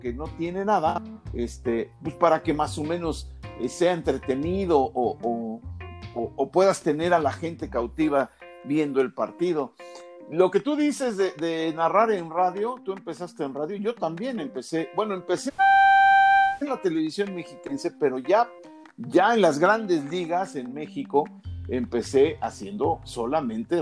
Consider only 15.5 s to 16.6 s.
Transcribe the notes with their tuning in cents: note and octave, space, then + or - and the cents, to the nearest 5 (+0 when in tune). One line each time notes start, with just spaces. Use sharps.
G5 -5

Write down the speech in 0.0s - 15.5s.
que no tiene nada, este, pues para que más o menos eh, sea entretenido o, o puedas tener a la gente cautiva viendo el partido. Lo que tú dices de, narrar en radio, tú empezaste en radio, yo también empecé, bueno, empecé